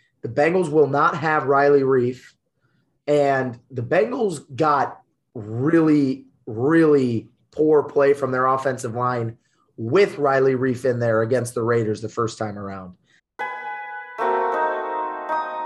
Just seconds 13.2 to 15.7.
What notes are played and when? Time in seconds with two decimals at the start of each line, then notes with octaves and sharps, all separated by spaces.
13.39 B4 G#5
14.18 A3 A#3 C4 F#4
14.52 D#4 C5
15.29 D#4 D#6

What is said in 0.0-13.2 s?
the Bengals will not have Riley Reiff. And the Bengals got really, really poor play from their offensive line with Riley Reiff in there against the Raiders the first time around.